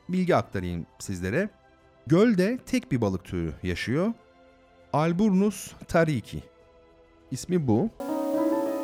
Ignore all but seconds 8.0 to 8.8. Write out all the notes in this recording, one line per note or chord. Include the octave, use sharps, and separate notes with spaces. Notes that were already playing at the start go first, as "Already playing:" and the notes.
Already playing: B3 C#4
D#4
D#4 E4
A4
D#5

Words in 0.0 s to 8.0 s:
bilgi aktarayım sizlere. Gölde tek bir balık türü yaşıyor. Alburnus tariki. İsmi bu.